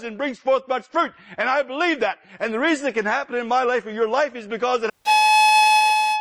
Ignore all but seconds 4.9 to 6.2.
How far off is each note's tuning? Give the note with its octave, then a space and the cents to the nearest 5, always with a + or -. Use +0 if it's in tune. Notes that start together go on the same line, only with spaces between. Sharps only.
A5 -45